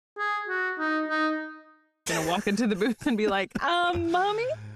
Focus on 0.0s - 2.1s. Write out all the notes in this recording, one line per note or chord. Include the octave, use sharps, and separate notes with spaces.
G#4
F#4
D#4
D#4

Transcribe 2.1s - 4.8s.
going to walk into the booth and be like, um, mommy?